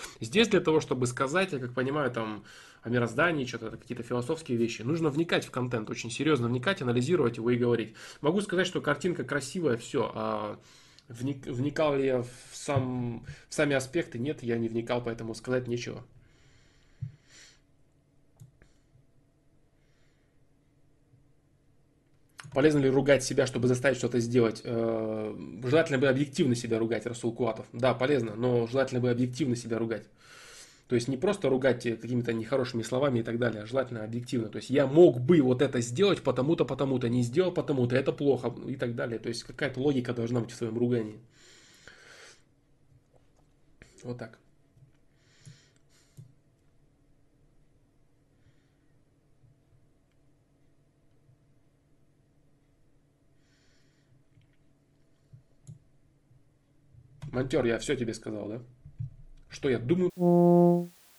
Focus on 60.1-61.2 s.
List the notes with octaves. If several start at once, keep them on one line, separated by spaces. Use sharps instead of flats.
F3